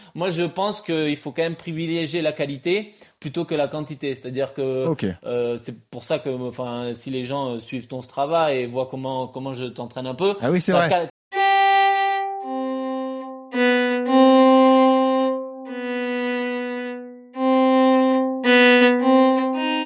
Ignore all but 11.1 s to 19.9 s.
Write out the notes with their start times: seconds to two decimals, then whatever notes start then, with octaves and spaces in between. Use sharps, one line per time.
11.34 G4
12.44 C4
13.54 B3
14.08 C4
15.71 B3
17.36 C4
18.45 B3
19.00 C4
19.55 D#4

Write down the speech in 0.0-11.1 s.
Moi je pense qu'il faut quand même privilégier la qualité plutôt que la quantité. C'est-à-dire que euh, c'est pour ça que enfin si les gens euh, suivent ton Strava et voient comment comment je t'entraîne un peu. Ah oui, c'est t'as vrai.